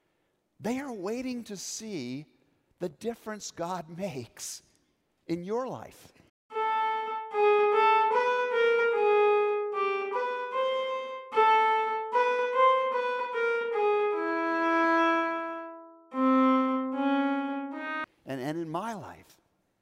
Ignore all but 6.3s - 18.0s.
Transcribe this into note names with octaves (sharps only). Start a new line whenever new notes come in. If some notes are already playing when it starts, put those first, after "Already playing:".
A4
G#4
A4
B4
A#4
G#4
G4
B4
C5
A4
B4
C5
B4
A#4
G#4
E4
C4
C#4
D#4